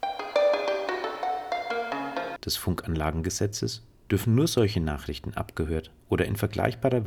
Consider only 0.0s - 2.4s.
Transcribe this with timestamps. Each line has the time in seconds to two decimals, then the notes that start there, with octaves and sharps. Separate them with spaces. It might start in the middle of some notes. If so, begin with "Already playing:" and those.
0.03 G5
0.19 G#4
0.36 D5
0.53 G#4
0.68 G4
0.89 F#4
1.04 A4
1.23 F#5
1.52 F5
1.70 A#3
1.92 C#3
2.17 F3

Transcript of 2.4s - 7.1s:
des Funkanlagengesetzes dürfen nur solche Nachrichten abgehört oder in vergleichbarer